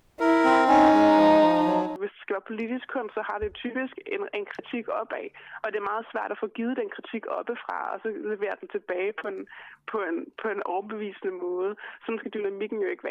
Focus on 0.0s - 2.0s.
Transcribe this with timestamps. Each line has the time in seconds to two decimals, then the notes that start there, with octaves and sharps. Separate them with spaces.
0.20 E4 A#4
0.44 C4
0.68 C#4 D#4
0.93 G#3
1.17 F3
1.42 F3
1.66 F#3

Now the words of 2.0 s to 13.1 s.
hvis det skal være politisk kunst, så har det typisk en, en kritik opad, og det er meget svært at få givet den kritik oppefra, og så levere den tilbage på en, på en, på en overbevisende måde. Sådan skal dynamikken jo ikke